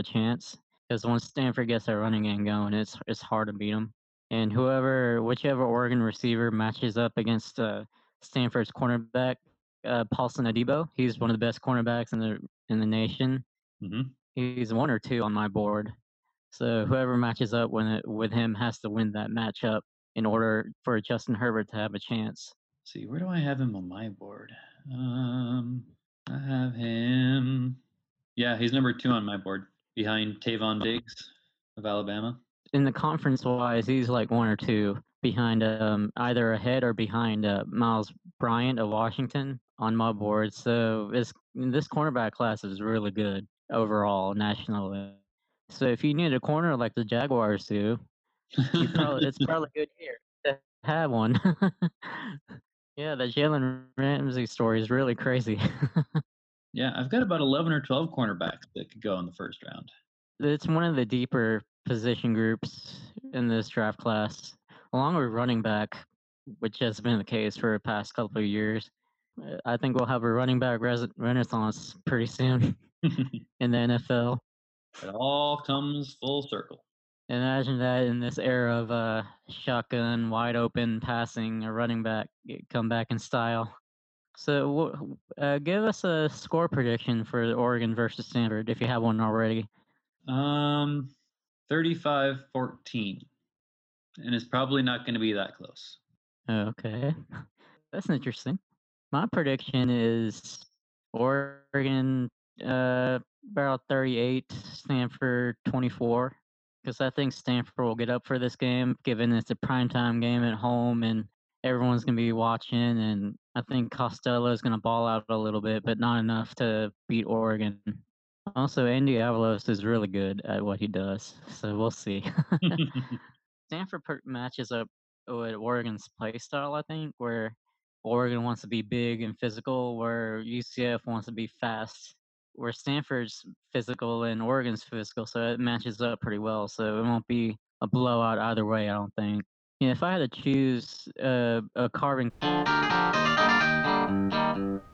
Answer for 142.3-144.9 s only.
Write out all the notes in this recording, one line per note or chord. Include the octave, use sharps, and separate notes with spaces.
D3 F3
D2 G4 A#4
G#4
D3 F3 G4 A#4
D#2 C5 D#5
D5 F5
D3 G3 A#3 D#5 G5
D5 F5
D#2 D#5 G5
D3 G3 A#3
G2
D#3 G3 A#3
G2